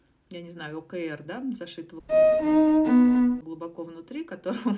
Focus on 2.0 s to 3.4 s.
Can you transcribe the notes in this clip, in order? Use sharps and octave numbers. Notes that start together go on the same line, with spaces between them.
D#5
D#4
B3